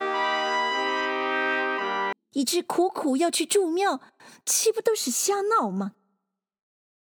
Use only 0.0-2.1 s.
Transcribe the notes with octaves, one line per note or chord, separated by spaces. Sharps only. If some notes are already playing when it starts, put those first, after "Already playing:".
Already playing: A#3 D#4 G4
B5
C4 D#4 G4
G3 A#3 D4 G4 B5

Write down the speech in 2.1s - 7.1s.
以致苦苦要去住庙，岂不都是瞎闹吗？